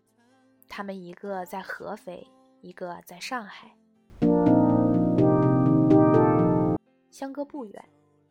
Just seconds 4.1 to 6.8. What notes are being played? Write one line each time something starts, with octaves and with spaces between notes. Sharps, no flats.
F3 A#3 D4
A#2 C4 D#4
A#2
F3
C3 D#4 G4
C3
D#3
A#2 D#4 G4
A#2 F4 A4
F3